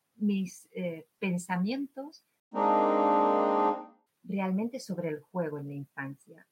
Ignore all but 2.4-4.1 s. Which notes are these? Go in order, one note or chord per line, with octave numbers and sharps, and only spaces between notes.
G#3 A#3 C4 D4 D#4